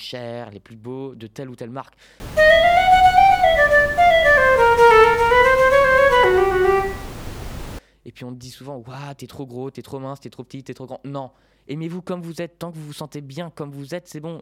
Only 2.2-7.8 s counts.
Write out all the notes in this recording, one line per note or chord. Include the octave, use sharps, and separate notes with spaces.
D#5
E5
F5
F#5
F#5
F#5
G5
F#5
E5
D5
D5
F5
E5
D5
C5
A#4
A#4
A4
A#4
A#4
B4
C5
C5
C#5
C5
C#5
B4
F#4
G4
F#4
G4